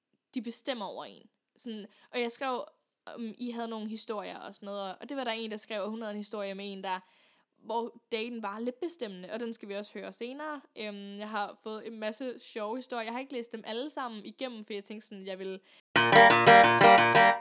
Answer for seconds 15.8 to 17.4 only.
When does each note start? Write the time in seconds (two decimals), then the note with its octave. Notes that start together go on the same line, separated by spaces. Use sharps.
15.96 A#2
16.12 G3 A#3
16.30 A#2
16.46 G3 A#3
16.63 A#2
16.81 G3 A#3
16.98 A#2
17.15 G3 A#3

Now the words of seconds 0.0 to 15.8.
de bestemmer over en. Sådan, og jeg skrev, um, I havde nogle historier og sådan noget, og det var der en, der skrev, at hun havde en historie med en, der hvor daten var lidt bestemmende, og den skal vi også høre senere. Øhm, jeg har fået en masse sjove historier. Jeg har ikke læst dem alle sammen igennem, for jeg tænkte sådan, at jeg vil